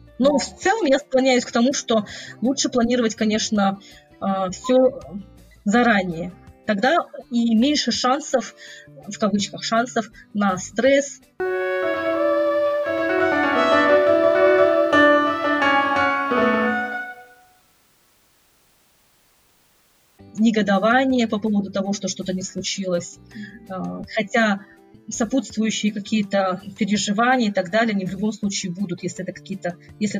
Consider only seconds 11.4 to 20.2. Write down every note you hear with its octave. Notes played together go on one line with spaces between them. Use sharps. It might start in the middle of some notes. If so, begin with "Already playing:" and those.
Already playing: F#4
C#5
E4
E4
E4
D5
E4 C#5
E4
F#4
E4 F#5
D4
C#4
B3 E5
D4
F#4 D5
E4
E4
F#4
F#4
E4
D4 D5
E4 E5
D4
C#4 G#5
C#4 F#5
B3 E5
A3
B3
A3
F#5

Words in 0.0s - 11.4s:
Но в целом я склоняюсь к тому, что лучше планировать, конечно, а, все заранее. Тогда и меньше шансов, в кавычках, шансов на стресс,